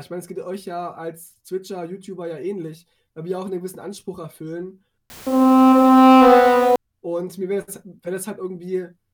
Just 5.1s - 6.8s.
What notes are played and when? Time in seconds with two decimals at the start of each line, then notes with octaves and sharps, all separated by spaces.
5.27 C4
5.75 C4
6.22 B3